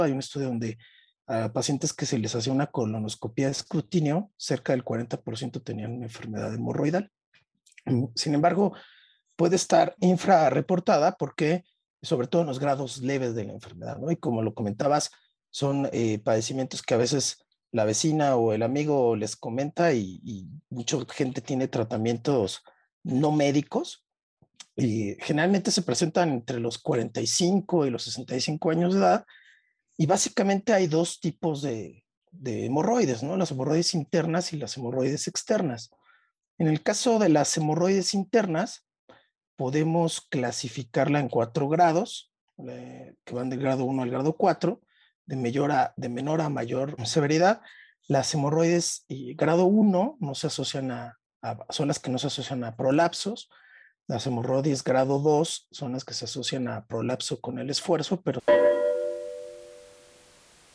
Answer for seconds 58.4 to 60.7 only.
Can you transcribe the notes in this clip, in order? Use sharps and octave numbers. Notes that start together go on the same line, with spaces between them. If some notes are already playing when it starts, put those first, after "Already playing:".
F4 B4 D5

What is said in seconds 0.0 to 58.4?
Hay un estudio donde a pacientes que se les hacía una colonoscopia de escrutinio, cerca del 40% tenían una enfermedad hemorroidal. Sin embargo, puede estar infrarreportada porque, sobre todo en los grados leves de la enfermedad, ¿no? Y como lo comentabas, son eh, padecimientos que a veces la vecina o el amigo les comenta y, mucha gente tiene tratamientos no médicos y generalmente se presentan entre los 45 y los 65 años de edad y básicamente hay dos tipos de, de hemorroides, ¿no? Las hemorroides internas y las hemorroides externas. En el caso de las hemorroides internas, podemos clasificarla en cuatro grados, eh, que van del grado 1 al grado 4, de, mayor a, de menor a mayor severidad. Las hemorroides y grado 1 no se asocian a, son las que no se asocian a prolapsos. Las hemorroides grado 2 son las que se asocian a prolapso con el esfuerzo, pero